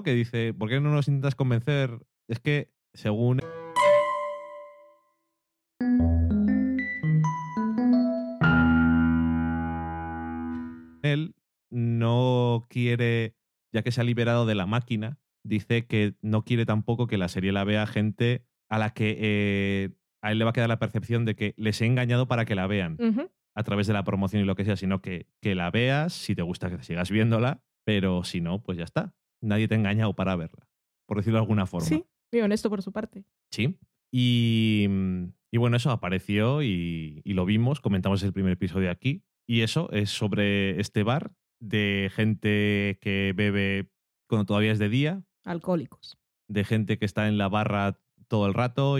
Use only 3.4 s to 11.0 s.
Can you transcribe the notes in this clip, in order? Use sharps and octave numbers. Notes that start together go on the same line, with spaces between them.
E3
D5 B5 C6
B3
E2
G#3
C4
B6
D#3
B5
A3
B3
E5
E2 F6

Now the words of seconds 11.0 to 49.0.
él, no quiere, ya que se ha liberado de la máquina, dice que no quiere tampoco que la serie la vea gente a la que eh, a él le va a quedar la percepción de que les he engañado para que la vean a través de la promoción y lo que sea, sino que, que la veas, si te gusta que sigas viéndola, pero si no, pues ya está. Nadie te ha engañado para verla, por decirlo de alguna forma. Sí, muy honesto por su parte. Sí. Y, y bueno, eso apareció y, y lo vimos, comentamos el primer episodio aquí. Y eso es sobre este bar de gente que bebe cuando todavía es de día, Alcohólicos. de gente que está en la barra todo el rato